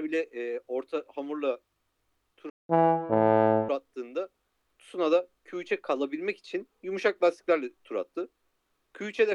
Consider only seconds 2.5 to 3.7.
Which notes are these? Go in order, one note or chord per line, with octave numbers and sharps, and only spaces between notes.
E3
A2